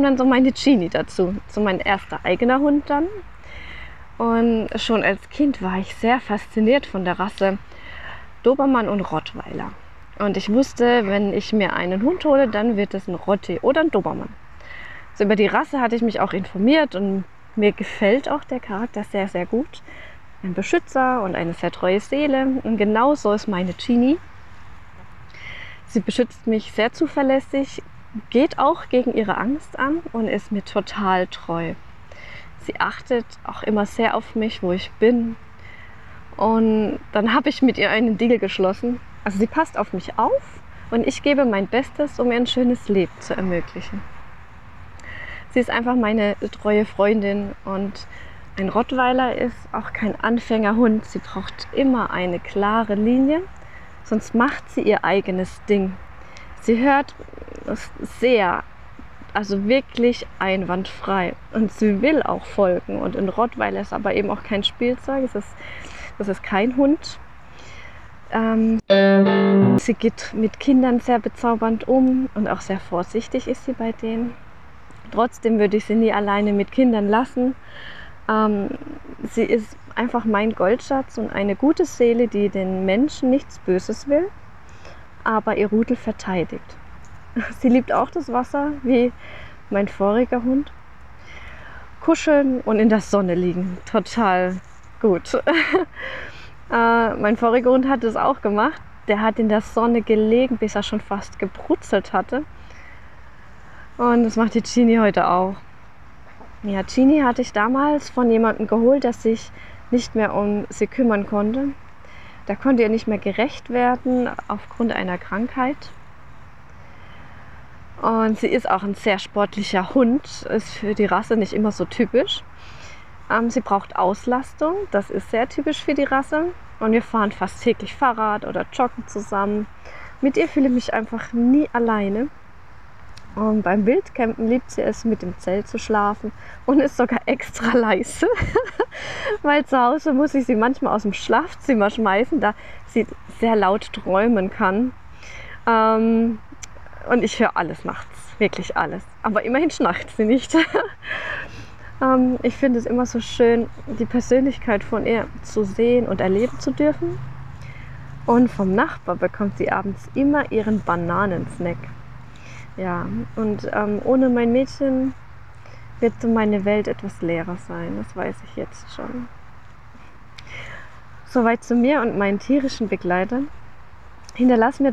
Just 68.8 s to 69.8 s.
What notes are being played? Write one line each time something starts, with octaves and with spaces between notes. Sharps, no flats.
G3 D5
G3 A4
B2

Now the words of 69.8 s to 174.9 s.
sie geht mit Kindern sehr bezaubernd um und auch sehr vorsichtig ist sie bei denen. Trotzdem würde ich sie nie alleine mit Kindern lassen. Ähm, sie ist einfach mein Goldschatz und eine gute Seele, die den Menschen nichts Böses will, aber ihr Rudel verteidigt. Sie liebt auch das Wasser, wie mein voriger Hund. Kuscheln und in der Sonne liegen, total gut. äh, mein voriger Hund hat es auch gemacht. Der hat in der Sonne gelegen, bis er schon fast gebrutzelt hatte. Und das macht die Genie heute auch. Ja, Genie hatte ich damals von jemandem geholt, der sich nicht mehr um sie kümmern konnte. Da konnte ihr nicht mehr gerecht werden aufgrund einer Krankheit. Und sie ist auch ein sehr sportlicher Hund, ist für die Rasse nicht immer so typisch. Ähm, sie braucht Auslastung, das ist sehr typisch für die Rasse. Und wir fahren fast täglich Fahrrad oder joggen zusammen. Mit ihr fühle ich mich einfach nie alleine. Und beim Wildcampen liebt sie es, mit dem Zelt zu schlafen und ist sogar extra leise, weil zu Hause muss ich sie manchmal aus dem Schlafzimmer schmeißen, da sie sehr laut träumen kann. Ähm, und ich höre alles nachts, wirklich alles. Aber immerhin schnarcht sie nicht. ähm, ich finde es immer so schön, die Persönlichkeit von ihr zu sehen und erleben zu dürfen. Und vom Nachbar bekommt sie abends immer ihren Bananensnack. Ja, und ähm, ohne mein Mädchen wird so meine Welt etwas leerer sein. Das weiß ich jetzt schon. Soweit zu mir und meinen tierischen Begleitern. Hinterlass mir